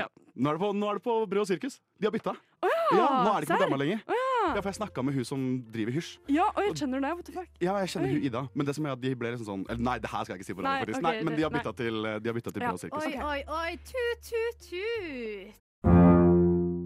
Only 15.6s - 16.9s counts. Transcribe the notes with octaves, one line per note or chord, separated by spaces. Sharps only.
F2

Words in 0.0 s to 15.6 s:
Nå er det på, på Brød og sirkus. De har bytta. Å ja, Ja, nå er det ikke på serr? gamla lenger. Oh, ja. Ja, for jeg snakka med hun som driver Hysj. Ja, og jeg kjenner det. What the fuck? Ja, jeg kjenner Oi. hun Ida, men det som er at de ble liksom sånn Eller nei, det her skal jeg ikke si på radio, faktisk. Nei, men de har bytta til, de har bytta til Ja. Brød sirkus. Oi, oi, oi, tut, tut, tut.